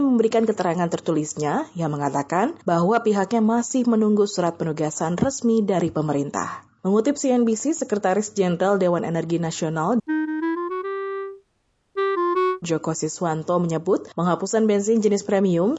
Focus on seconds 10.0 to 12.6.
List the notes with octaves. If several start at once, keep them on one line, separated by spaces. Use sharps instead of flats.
D#4
D#4
E4
F4
F#4
G4
G4
F4
F#4